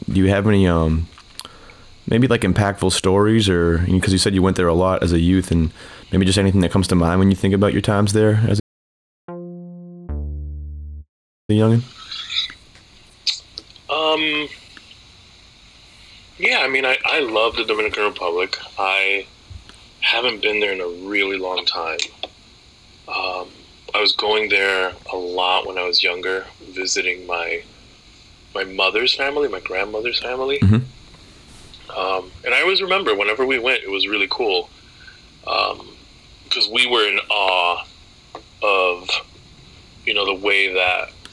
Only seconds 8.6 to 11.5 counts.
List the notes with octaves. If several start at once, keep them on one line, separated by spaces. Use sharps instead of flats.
F3
D2